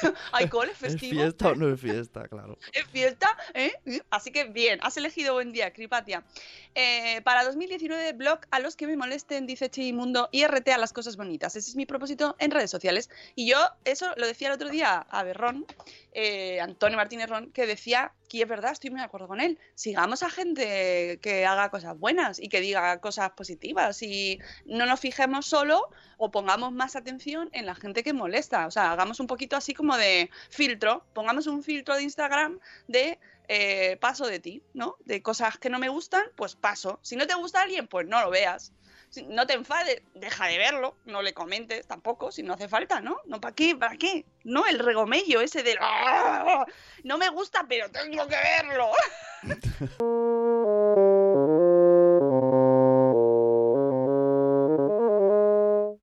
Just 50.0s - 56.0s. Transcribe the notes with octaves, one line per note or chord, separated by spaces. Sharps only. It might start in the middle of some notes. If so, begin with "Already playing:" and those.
Already playing: A#3
G#3
G3
C#3
D#3
F3
C#3
C3
C3
C3
A#2
C#3
C3
C#3
D#3
C#3
G#3
A#3
G#3
G3
G#3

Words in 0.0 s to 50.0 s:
hay cole ¿Es festivo. fiesta o no es fiesta? Claro. ¿Es fiesta? ¿Eh? Así que bien, has elegido buen día, Cripatia. Eh, para 2019, blog a los que me molesten, dice Chimundo, y RT a las cosas bonitas. Ese es mi propósito en redes sociales. Y yo, eso lo decía el otro día a Berrón, eh, Antonio Martínez Ron, que decía, que es verdad, estoy muy de acuerdo con él, sigamos a gente que haga cosas buenas y que diga cosas positivas y no nos fijemos solo o pongamos más atención en la gente que molesta. O sea, hagamos un poquito así como de filtro, pongamos un filtro de Instagram de eh, paso de ti, ¿no? De cosas que no me gustan, pues paso. Si no te gusta alguien, pues no lo veas. Si no te enfades, deja de verlo, no le comentes tampoco, si no hace falta, ¿no? No, ¿para qué? ¿Para qué? No, el regomello ese del... "Ah, No me gusta, pero tengo que verlo.